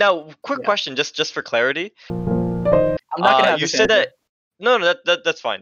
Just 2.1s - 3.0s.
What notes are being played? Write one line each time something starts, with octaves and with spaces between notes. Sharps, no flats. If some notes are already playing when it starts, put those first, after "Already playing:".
Already playing: A#2 F3
A#2 F3
D5
D#3 C5 D#5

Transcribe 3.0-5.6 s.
i'm not gonna Uh, have you said that. No, no, that, that that's fine.